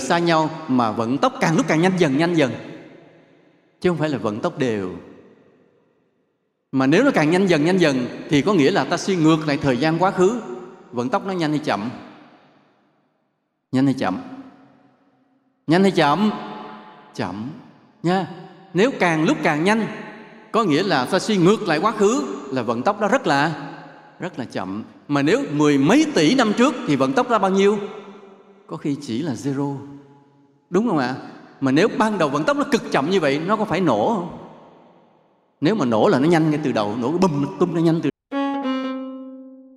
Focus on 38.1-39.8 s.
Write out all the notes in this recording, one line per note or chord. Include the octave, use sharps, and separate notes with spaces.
C#4
C4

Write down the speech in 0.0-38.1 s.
xa nhau mà vận tốc càng lúc càng nhanh dần nhanh dần. Chứ không phải là vận tốc đều. Mà nếu nó càng nhanh dần nhanh dần thì có nghĩa là ta suy ngược lại thời gian quá khứ. Vận tốc nó nhanh hay chậm? Nhanh hay chậm? Nhanh hay chậm? Chậm, nha. Nếu càng lúc càng nhanh, có nghĩa là ta suy ngược lại quá khứ, là vận tốc đó rất là rất là chậm. Mà nếu mười mấy tỷ năm trước thì vận tốc ra bao nhiêu? Có khi chỉ là zero. Đúng không ạ? Mà nếu ban đầu vận tốc nó cực chậm như vậy, nó có phải nổ không? Nếu mà nổ là nó nhanh ngay từ đầu, nổ bùm, tung nó nhanh từ